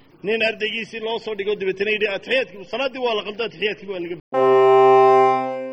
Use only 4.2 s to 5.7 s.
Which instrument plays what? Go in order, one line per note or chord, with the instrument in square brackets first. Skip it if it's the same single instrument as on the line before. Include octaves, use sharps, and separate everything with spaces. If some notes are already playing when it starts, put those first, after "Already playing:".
[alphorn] C3 [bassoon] C4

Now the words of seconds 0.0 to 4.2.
Nin ardaygiisii loo soo dhigo dabeetana yidhi atixiyaadkii salaaddii waa la qaldo atixiyaadkii waa laga